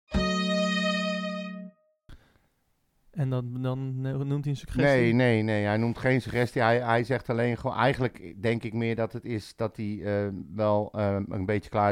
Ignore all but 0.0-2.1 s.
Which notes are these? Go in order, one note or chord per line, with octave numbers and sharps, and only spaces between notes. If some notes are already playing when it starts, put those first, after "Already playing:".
F#3 A3 D#5